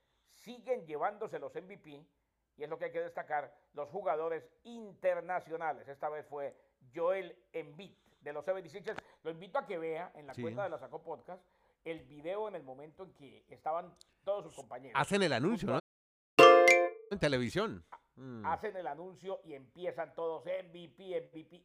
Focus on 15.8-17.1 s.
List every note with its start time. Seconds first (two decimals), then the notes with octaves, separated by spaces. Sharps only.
16.39 F4 A4 A#4 C5 D6
16.68 C7 D7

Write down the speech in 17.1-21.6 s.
En televisión. Mm. hacen el anuncio y empiezan todos MVP, MVP.